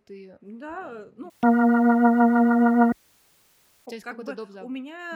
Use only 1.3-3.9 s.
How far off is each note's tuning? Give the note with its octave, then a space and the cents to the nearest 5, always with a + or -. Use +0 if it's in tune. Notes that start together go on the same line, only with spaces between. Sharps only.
A#3 +25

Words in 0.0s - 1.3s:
ты... Да, ну,